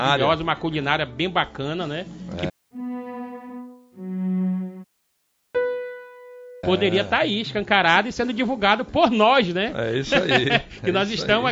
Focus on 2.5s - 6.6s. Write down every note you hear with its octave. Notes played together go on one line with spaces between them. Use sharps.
B3
F#3
B4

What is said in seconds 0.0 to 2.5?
maravilhosas, uma culinária bem bacana, né? Que É.